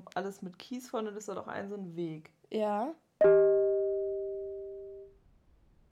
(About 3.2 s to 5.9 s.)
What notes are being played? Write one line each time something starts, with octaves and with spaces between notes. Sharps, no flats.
G4 D#5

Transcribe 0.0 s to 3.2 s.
alles mit Kies vorne, das ist doch ein so ein Weg. Ja.